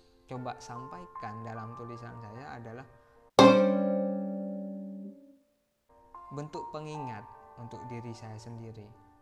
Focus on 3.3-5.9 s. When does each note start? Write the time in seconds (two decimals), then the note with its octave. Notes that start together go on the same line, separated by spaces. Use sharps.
3.39 G3 C#4 D4 C5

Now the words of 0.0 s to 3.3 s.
coba sampaikan dalam tulisan saya adalah